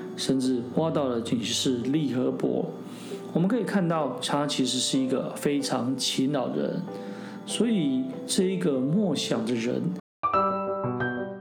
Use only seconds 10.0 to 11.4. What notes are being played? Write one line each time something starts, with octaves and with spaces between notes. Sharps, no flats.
D6
G3 E6
G3
G3
B2
B2 G6
G3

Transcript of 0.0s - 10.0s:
甚至挖到了井是利河伯。我们可以看到，他其实是一个非常勤劳的人，所以这一个默想的人，